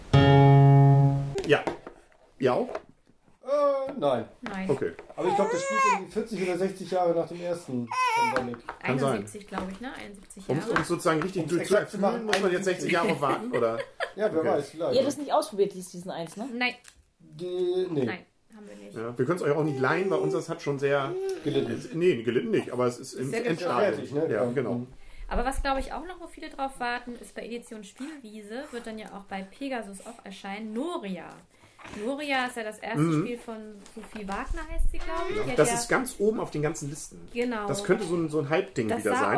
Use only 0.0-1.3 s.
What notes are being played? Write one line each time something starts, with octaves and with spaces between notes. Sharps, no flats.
C#3